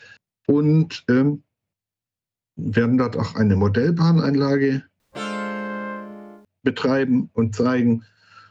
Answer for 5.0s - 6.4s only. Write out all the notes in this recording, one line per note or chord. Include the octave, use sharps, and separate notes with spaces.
G#3 D4 F4 A4 C5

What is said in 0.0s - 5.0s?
und ähm, werden dort auch eine Modellbahnanlage